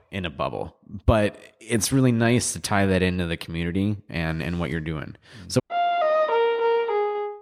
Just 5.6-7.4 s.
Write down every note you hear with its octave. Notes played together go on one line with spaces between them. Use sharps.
F5
D#5
A#4
A#4
G#4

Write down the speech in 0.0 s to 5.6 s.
in a bubble. But it's really nice to tie that into the community and and what you're doing. So